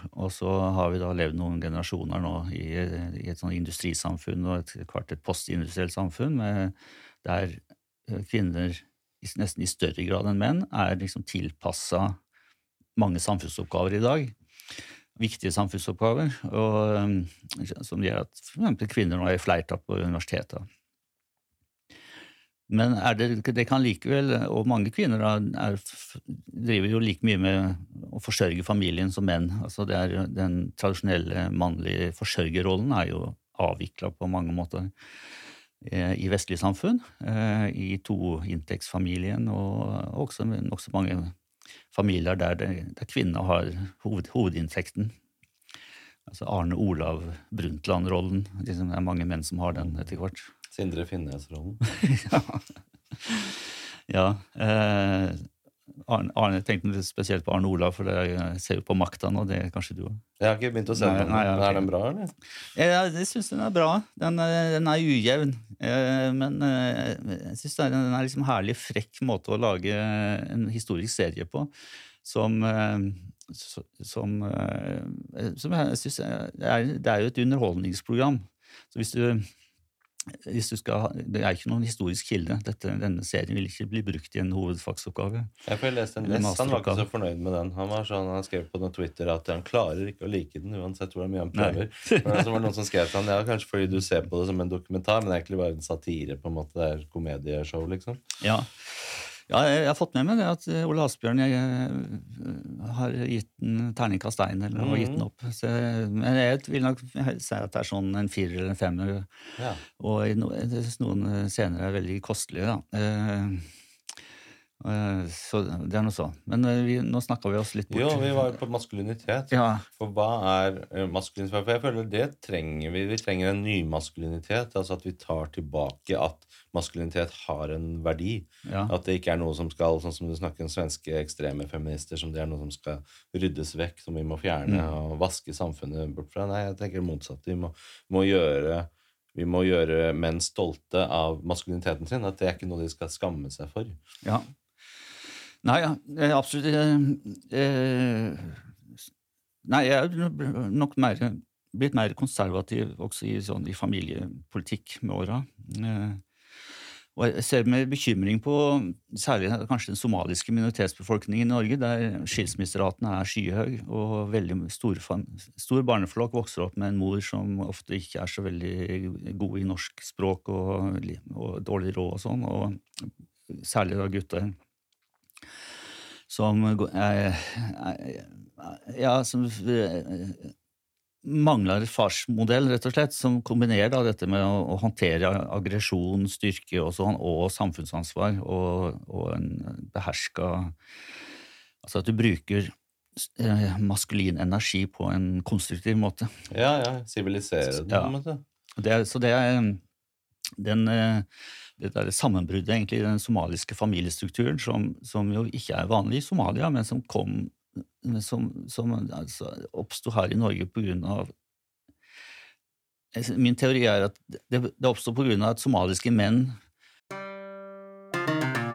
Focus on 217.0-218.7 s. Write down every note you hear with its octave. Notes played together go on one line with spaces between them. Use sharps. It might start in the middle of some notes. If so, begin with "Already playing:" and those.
G3
F3
D#3
C3
A#2